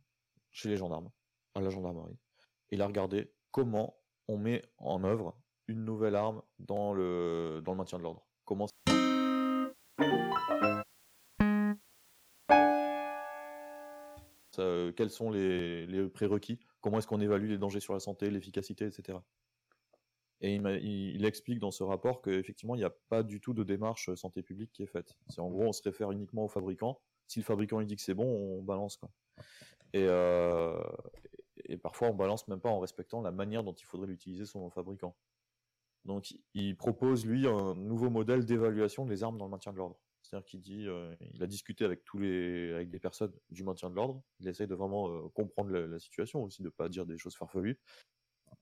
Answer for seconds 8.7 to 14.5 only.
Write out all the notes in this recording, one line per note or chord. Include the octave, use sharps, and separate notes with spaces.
C4 D#4
D3 C#4 A#4 D#5 A6 F#7
F3 A#3 G4
B5 E6
D4 D#5
G#2 C5 E5 E6 E7
G#3
D4 F#5 G#5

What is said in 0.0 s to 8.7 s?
chez les gendarmes, à la gendarmerie. il a regardé comment on met en œuvre une nouvelle arme dans le, dans le maintien de l'ordre.